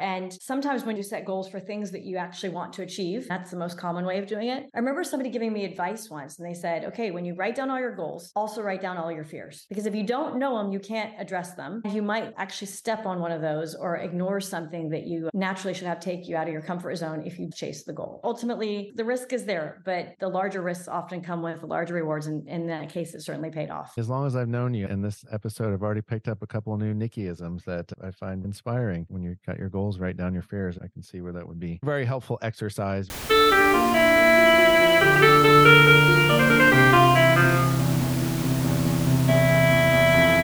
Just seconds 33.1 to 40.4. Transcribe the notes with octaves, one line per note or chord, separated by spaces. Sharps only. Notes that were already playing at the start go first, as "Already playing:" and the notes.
D4 A4
D4 G4
A#3 F4
D4 E4
A#3
F3
F3
F3
D3 G4
G4
D4 A4
D3 A4
D3 A#4
D3 A#4
F3
A#3 D5
C5
D4 A#4
C5
C3 G4
C3 F4
E3 E4
C3 F3
E3
E2
E2
E3
C3
E2
E2
C3
E2 E4
E2
E2
E2
F2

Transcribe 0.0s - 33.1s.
And sometimes when you set goals for things that you actually want to achieve, that's the most common way of doing it. I remember somebody giving me advice once and they said, okay, when you write down all your goals, also write down all your fears. Because if you don't know them, you can't address them. You might actually step on one of those or ignore something that you naturally should have take you out of your comfort zone if you chase the goal. Ultimately, the risk is there, but the larger risks often come with larger rewards. And in that case, it certainly paid off. As long as I've known you in this episode, I've already picked up a couple new Nickiisms that I find inspiring. When you got your goals, write down your fears. I can see where that would be very helpful exercise.